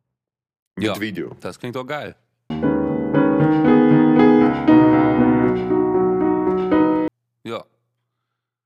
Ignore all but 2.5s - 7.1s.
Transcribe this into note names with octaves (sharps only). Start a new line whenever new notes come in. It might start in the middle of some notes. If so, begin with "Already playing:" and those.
Already playing: D#2
D#3 G#3 C#4 B4
D#2
D#3 G#3 C#4 B4
D#3
B3 G#4
D#3
B3 G#4
C#2
B2 B3 D#4
C#2
B2 B3 D#4
F#3
D#4 F#4
F#3
D#4 F#4
F#3
D#4 B4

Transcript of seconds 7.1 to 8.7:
Ja.